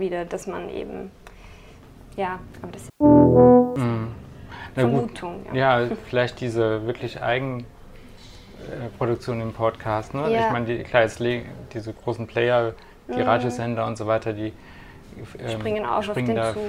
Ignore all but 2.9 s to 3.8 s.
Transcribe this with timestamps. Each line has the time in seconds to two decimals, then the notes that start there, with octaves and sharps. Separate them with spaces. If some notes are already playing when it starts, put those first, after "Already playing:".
3.01 E2 B2 D4
3.35 B3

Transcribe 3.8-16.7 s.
Mhm. Vermutung. Ja, vielleicht diese wirklich Eigenproduktion im Podcast. Ne? Ja. Ich meine, die, klar, jetzt diese großen Player, die Mhm. Radiosender und so weiter, die ähm, Springen auch auf springen den da Zug,